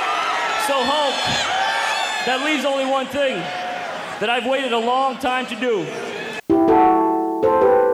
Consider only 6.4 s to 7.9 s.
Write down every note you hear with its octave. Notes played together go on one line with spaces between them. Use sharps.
E4 G4
F#4 A4
A4 C5
G4 B4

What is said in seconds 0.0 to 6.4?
So, Hulk, that leaves only one thing that I've waited a long time to do.